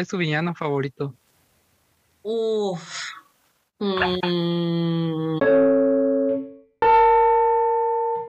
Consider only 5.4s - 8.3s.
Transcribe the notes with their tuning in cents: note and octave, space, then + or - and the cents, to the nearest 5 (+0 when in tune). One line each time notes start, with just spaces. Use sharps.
C4 +45 A4 +10 C#5 +0
A#4 +0 A5 +20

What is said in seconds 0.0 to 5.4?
es su villano favorito? Uf. Mm,